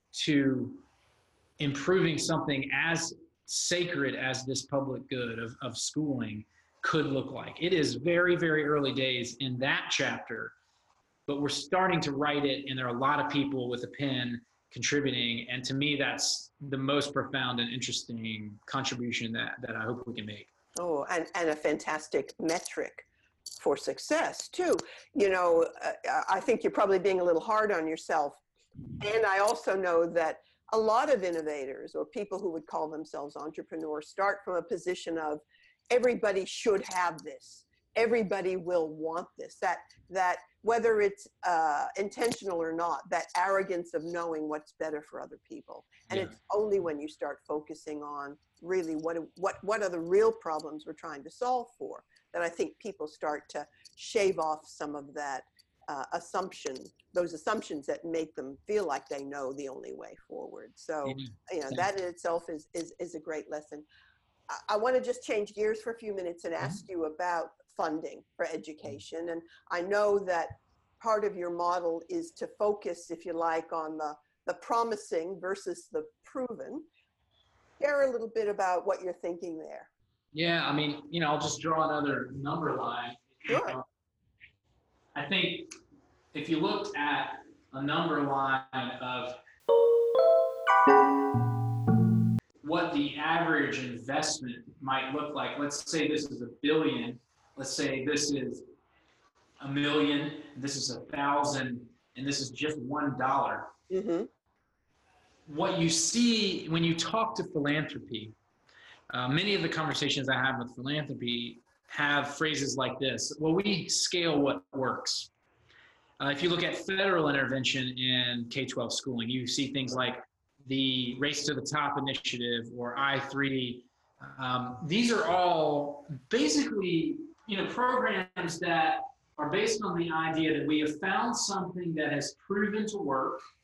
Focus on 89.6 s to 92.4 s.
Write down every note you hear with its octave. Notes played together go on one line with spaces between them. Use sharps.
A#4 C#5
C5 E5
G5 B5 C#6 D6 F#6
C#4 G#4 F#5 G5 B5
A#2
A#2 F3 A3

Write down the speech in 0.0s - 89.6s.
to improving something as sacred as this public good of, of schooling could look like. It is very, very early days in that chapter, but we're starting to write it, and there are a lot of people with a pen contributing. And to me, that's the most profound and interesting contribution that, that I hope we can make. Oh, and, and a fantastic metric for success too. You know, uh, I think you're probably being a little hard on yourself. And I also know that a lot of innovators or people who would call themselves entrepreneurs start from a position of everybody should have this everybody will want this that that whether it's uh, intentional or not that arrogance of knowing what's better for other people. And yeah. it's only when you start focusing on really what what what are the real problems we're trying to solve for that i think people start to shave off some of that uh, assumption those assumptions that make them feel like they know the only way forward. So you know that in itself is is, is a great lesson. I, want to just change gears for a few minutes and ask mm-hmm. you about funding for mm-hmm. education. And I know that part of your model is to focus, if you like, on the, the promising versus the proven. Share a little bit about what you're thinking there. Yeah, I mean, you know, I'll just draw another number line. Sure. Um, I think if you looked at a number line of